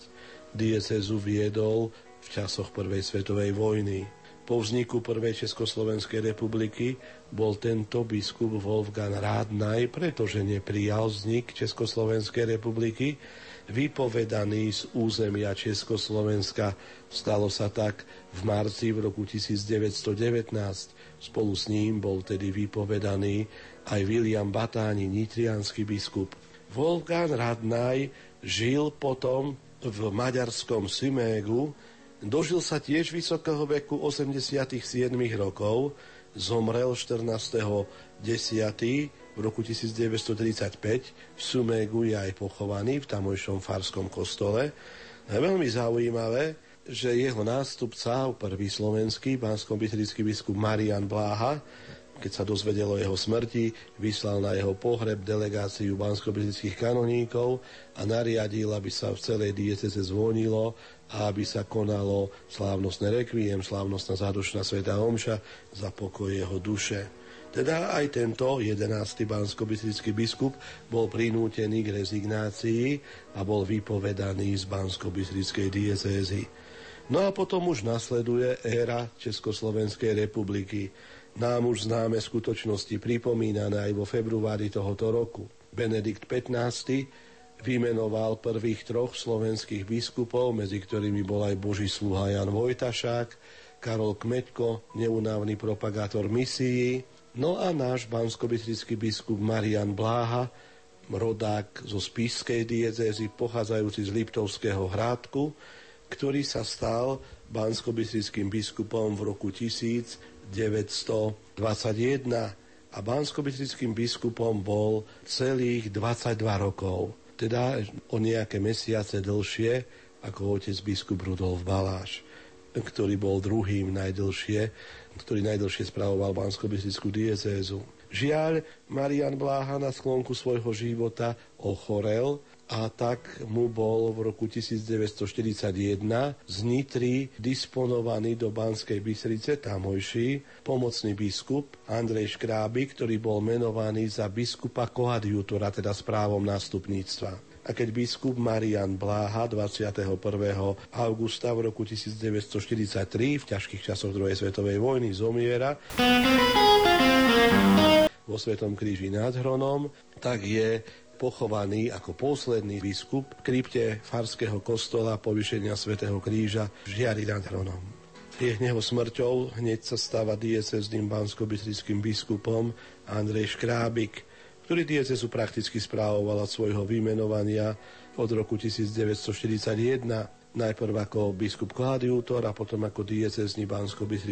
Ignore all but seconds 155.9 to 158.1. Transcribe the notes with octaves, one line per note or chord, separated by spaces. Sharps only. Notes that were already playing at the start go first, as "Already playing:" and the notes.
B3
C4
B4
G#4
F4
C4
A#3
G2
D#4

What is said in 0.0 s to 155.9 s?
Diecezu viedol v časoch Prvej svetovej vojny. Po vzniku Prvej Československej republiky bol tento biskup Wolfgang Rádnaj, pretože neprijal vznik Československej republiky, vypovedaný z územia Československa. Stalo sa tak v marci v roku 1919. Spolu s ním bol tedy vypovedaný aj William Batáni, nitrianský biskup. Wolfgang Radnaj žil potom v maďarskom Simégu, Dožil sa tiež vysokého veku 87 rokov, zomrel 14.10. v roku 1935, v Sumegu je aj pochovaný v tamojšom farskom kostole. Je veľmi zaujímavé, že jeho nástupca, prvý slovenský, pánsko biskup Marian Bláha, keď sa dozvedel o jeho smrti, vyslal na jeho pohreb delegáciu bansko kanoníkov a nariadil, aby sa v celej dieceze zvonilo a aby sa konalo slávnostné rekviem, slávnostná zádušná sveta Omša za pokoj jeho duše. Teda aj tento 11. bansko biskup bol prinútený k rezignácii a bol vypovedaný z bansko diecézy. No a potom už nasleduje éra Československej republiky nám už známe skutočnosti pripomínané aj vo februári tohoto roku. Benedikt XV vymenoval prvých troch slovenských biskupov, medzi ktorými bol aj Boží sluha Jan Vojtašák, Karol Kmeďko, neunávny propagátor misií, no a náš bansko biskup Marian Bláha, rodák zo Spišskej diecézy, pochádzajúci z Liptovského hrádku, ktorý sa stal bansko biskupom v roku 1000 921 a bansko biskupom bol celých 22 rokov, teda o nejaké mesiace dlhšie ako otec biskup Rudolf Baláš, ktorý bol druhým najdlhšie, ktorý najdlhšie spravoval bansko diecézu. Žiaľ, Marian Bláha na sklonku svojho života ochorel a tak mu bol v roku 1941 z Nitry disponovaný do Banskej Bystrice tamojší pomocný biskup Andrej Škráby, ktorý bol menovaný za biskupa koadjutora, teda správom nástupníctva. A keď biskup Marian Bláha 21. augusta v roku 1943 v ťažkých časoch druhej svetovej vojny zomiera